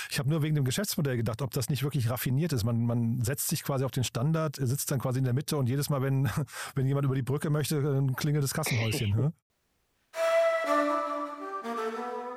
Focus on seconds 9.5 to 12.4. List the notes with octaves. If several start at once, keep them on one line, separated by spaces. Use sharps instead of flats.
E5
D4
E4
D4
D4
G4
A#3
A4
B3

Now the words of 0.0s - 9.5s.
Ich habe nur wegen dem Geschäftsmodell gedacht, ob das nicht wirklich raffiniert ist. Man, man setzt sich quasi auf den Standard, sitzt dann quasi in der Mitte und jedes Mal, wenn, wenn jemand über die Brücke möchte, klingelt das Kassenhäuschen.